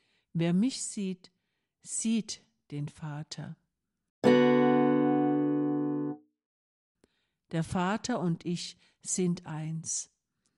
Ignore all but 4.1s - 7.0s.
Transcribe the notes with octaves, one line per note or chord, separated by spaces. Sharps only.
D3 B3 F#4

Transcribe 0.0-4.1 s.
Wer mich sieht, sieht den Vater.